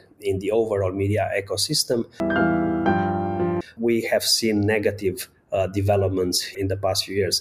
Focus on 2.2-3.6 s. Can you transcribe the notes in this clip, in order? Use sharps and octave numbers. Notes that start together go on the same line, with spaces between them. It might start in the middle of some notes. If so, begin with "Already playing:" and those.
Already playing: E2 E3 G3 E5 E6
G6
E2 E3 G3 F5 F6
G2 F3 G5 G6
F3